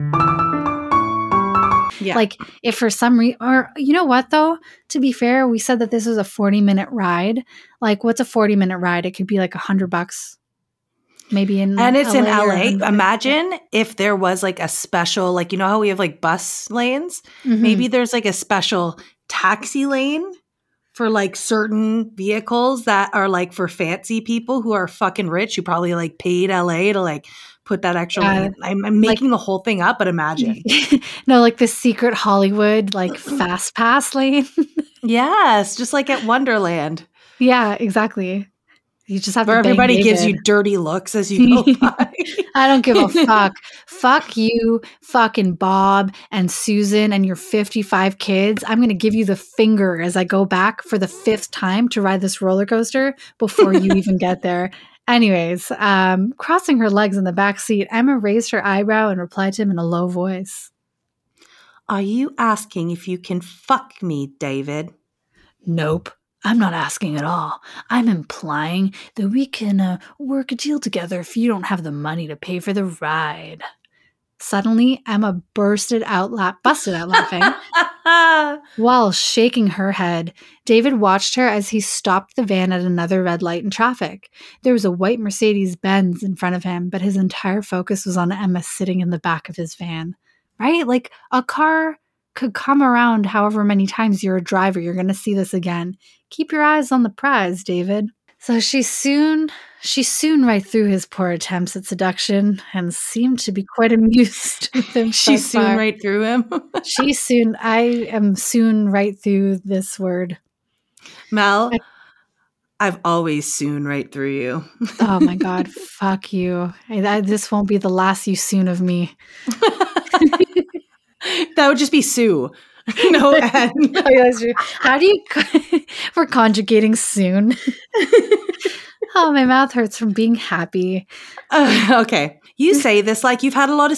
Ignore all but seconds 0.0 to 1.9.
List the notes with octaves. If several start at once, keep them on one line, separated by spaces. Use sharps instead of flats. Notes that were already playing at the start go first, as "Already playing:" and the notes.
Already playing: D3
E3 D6
E6
D6
E6
D4
D6
A2 C#6
G3 C#6
E6
D6
C#6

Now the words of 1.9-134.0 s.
yeah, like if for some reason or you know what though, to be fair, we said that this was a 40 minute ride. Like what's a 40 minute ride? It could be like a 100 bucks. Maybe in and it's in LA. Imagine if there was like a special, like you know how we have like bus lanes. Mhm. Maybe there's like a special taxi lane for like certain vehicles that are like for fancy people who are fucking rich who probably like paid LA to like put that extra Yeah. I'm, I'm making the whole thing up, but imagine. no, like the secret Hollywood like fast pass lane. yes, just like at Wonderland, yeah, exactly. You just have where everybody gives you dirty looks as you go by. I don't give a fuck. fuck you, fucking Bob and Susan and your 55 kids. I'm going to give you the finger as I go back for the fifth time to ride this roller coaster before you even get there. Anyways, um, crossing her legs in the back seat, Emma raised her eyebrow and replied to him in a low voice. Are you asking if you can fuck me, David? Nope. I'm not asking at all. I'm implying that we can uh, work a deal together if you don't have the money to pay for the ride. Suddenly, Emma bursted out, la- busted out laughing. While shaking her head, David watched her as he stopped the van at another red light in traffic. There was a white Mercedes Benz in front of him, but his entire focus was on Emma sitting in the back of his van. Right? Like a car could come around however many times you're a driver. You're going to see this again. Keep your eyes on the prize, David. So she soon she soon right through his poor attempts at seduction and seemed to be quite amused with him. she so soon right through him. she soon i am soon right through this word Mel, I've always soon right through you. oh my god fuck you I, I- this won't be the last you soon of me that would just be Sue. no. Oh, yeah, that's true. how do you we're conjugating soon oh my mouth hurts from being happy Uh, okay. You say this like you've had a lot of